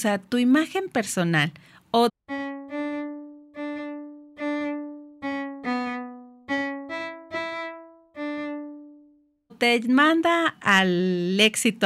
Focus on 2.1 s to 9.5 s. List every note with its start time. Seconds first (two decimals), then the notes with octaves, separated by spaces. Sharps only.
2.29 C#4
2.70 D4
3.55 D4
4.38 D4
5.23 C#4
5.64 B3
6.48 C#4
6.90 E4
7.32 E4
8.16 D4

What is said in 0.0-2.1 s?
sea, tu imagen personal o